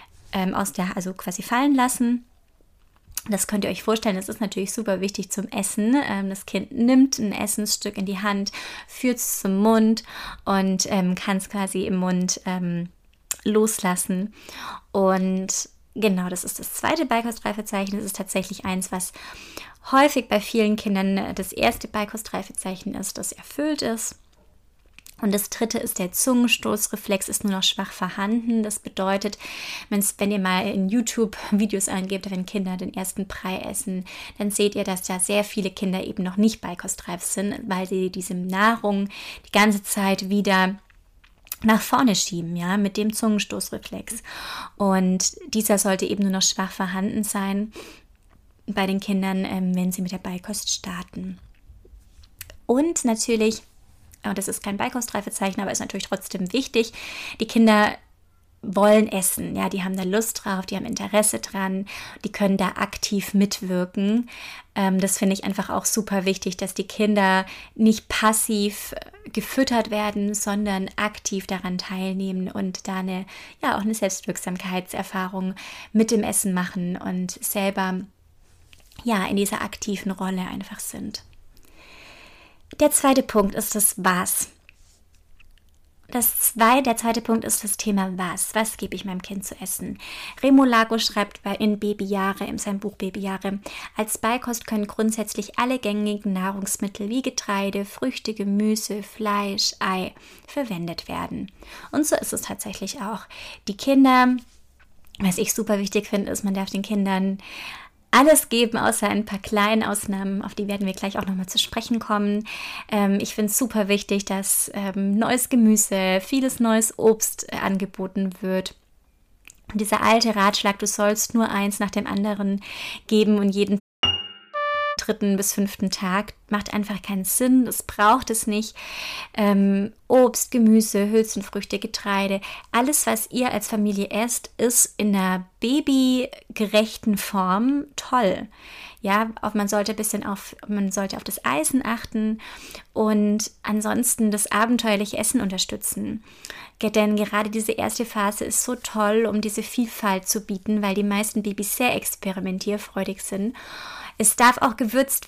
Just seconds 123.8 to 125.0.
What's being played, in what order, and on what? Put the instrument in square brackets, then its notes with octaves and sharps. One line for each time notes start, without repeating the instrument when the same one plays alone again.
[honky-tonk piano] F7
[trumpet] D5